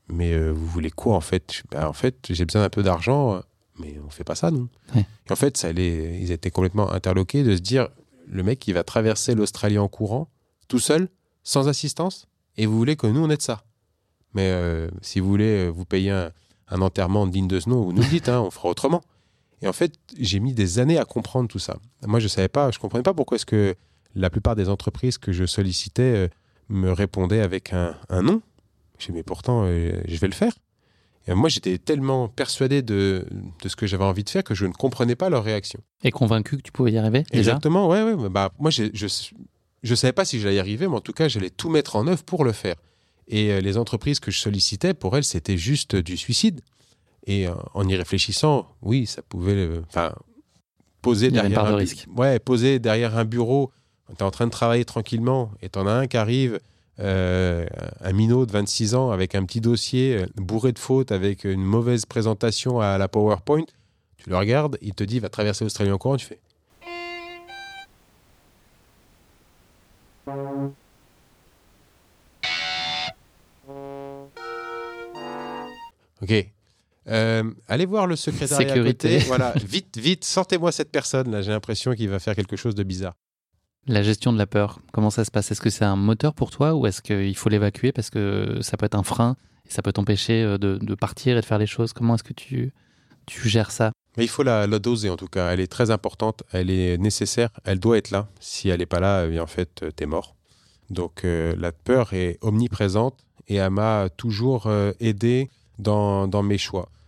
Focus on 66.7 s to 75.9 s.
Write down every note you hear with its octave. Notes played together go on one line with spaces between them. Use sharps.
F4
G5
C#3
E5 F#5
C#3
F4 A#4 G5 E6 F#6
D3 B3 E4 B4 G#5 A#5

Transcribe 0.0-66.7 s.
mais euh, vous voulez quoi en fait? Bah, En fait, j'ai besoin d'un peu d'argent, mais on fait pas ça. Ouais. Et en fait, ça allait, ils étaient complètement interloqués de se dire le mec, il va traverser l'Australie en courant, tout seul, sans assistance, et vous voulez que nous, on aide ça. Mais euh, si vous voulez euh, vous payer un, un enterrement digne de ce nom, vous nous le dites, hein, on fera autrement. Et en fait, j'ai mis des années à comprendre tout ça. Moi, je savais pas, je comprenais pas pourquoi est-ce que la plupart des entreprises que je sollicitais euh, me répondaient avec un, un non. Je mais pourtant, euh, je vais le faire. Et moi, j'étais tellement persuadé de, de ce que j'avais envie de faire que je ne comprenais pas leur réaction. Et convaincu que tu pouvais y arriver déjà? Exactement, ouais, ouais. Bah, moi, je je savais pas si j'allais y arriver, mais en tout cas, j'allais tout mettre en œuvre pour le faire. Et euh, les entreprises que je sollicitais, pour elles, c'était juste du suicide. Et euh, en y réfléchissant, oui, ça pouvait, euh, enfin, poser derrière de un bu- risque. Ouais, poser derrière un bureau, tu es en train de travailler tranquillement, et t'en as un qui arrive, euh, un minot de 26 ans avec un petit dossier bourré de fautes, avec une mauvaise présentation à la PowerPoint. Tu le regardes, il te dit va traverser l'Australie en courant, tu fais